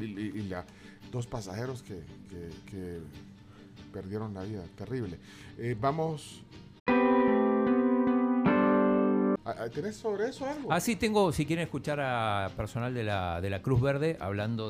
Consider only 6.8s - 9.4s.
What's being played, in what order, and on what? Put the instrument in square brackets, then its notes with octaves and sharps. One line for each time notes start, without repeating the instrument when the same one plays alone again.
[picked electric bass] B3 [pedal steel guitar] C4 G4 B4
[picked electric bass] A3
B3
B3
[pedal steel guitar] G3 D4 A4 C5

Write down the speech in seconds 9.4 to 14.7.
¿Tenés sobre eso algo? Ah, sí, tengo, si quieren escuchar a personal de la, de la Cruz Verde hablando